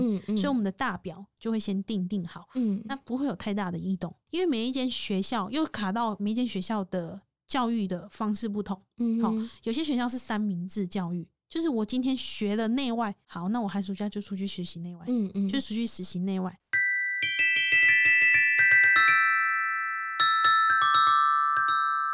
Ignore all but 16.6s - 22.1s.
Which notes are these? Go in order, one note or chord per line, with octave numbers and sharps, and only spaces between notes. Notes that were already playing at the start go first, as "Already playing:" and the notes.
G6 B6
D7 G7
B6 E7
D7 G7
B6 E7
B6
A6 D7
B6 E7
B6 E7
A6 D7
G6 B6
G6 B6
G6
E6 A6
A6 D7
E6 A6
E6 A6
G6
D6
E6
D6
G6
E6